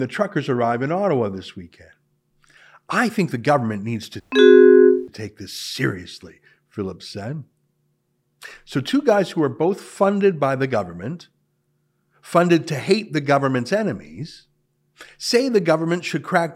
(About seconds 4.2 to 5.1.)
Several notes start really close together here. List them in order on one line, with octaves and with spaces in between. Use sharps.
C4 G#4 F#4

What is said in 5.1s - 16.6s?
take this seriously, Phillips said. So, two guys who are both funded by the government, funded to hate the government's enemies, say the government should crack